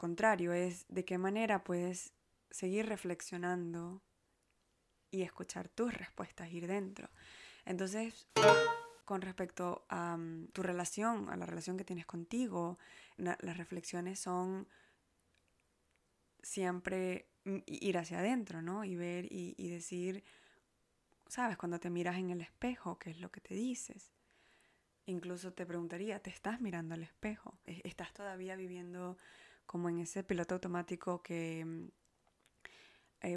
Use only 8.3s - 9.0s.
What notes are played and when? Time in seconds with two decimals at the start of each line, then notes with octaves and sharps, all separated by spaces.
8.36 A3
8.42 G#3
8.48 A#4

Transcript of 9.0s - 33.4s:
con respecto a mm, tu relación, a la relación que tienes contigo, las reflexiones son siempre ir hacia adentro, ¿no? Y ver y decir, sabes, cuando te miras en el espejo, ¿qué es lo que te dices? Incluso te preguntaría, ¿te estás mirando al espejo? ¿Estás todavía viviendo como en ese piloto automático que mm, eh,